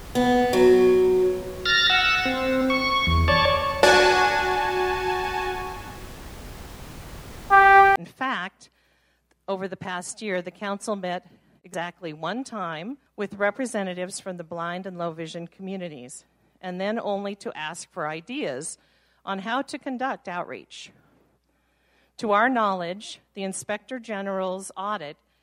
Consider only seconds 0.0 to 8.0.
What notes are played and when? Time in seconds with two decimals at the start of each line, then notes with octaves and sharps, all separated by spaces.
0.15 B3
0.53 F#3
1.66 F6 A6 A#6
1.90 F#5 E6
2.25 C4
2.70 C#6
3.07 E2
3.28 C#5 D5 A5 C#6
3.83 D4 F#4 G#5 A5
7.51 G4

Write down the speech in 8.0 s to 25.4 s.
In fact, over the past year, the Council met exactly one time with representatives from the blind and low vision communities, and then only to ask for ideas on how to conduct outreach. To our knowledge, the Inspector General's audit